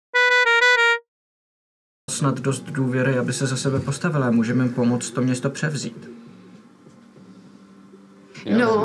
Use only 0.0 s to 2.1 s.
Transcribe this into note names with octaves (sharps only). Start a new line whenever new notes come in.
B4
B4
A#4
B4
A#4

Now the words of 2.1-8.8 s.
snad dost důvěry, aby se za sebe postavili a můžeme jim pomoct to město převzít. Já No.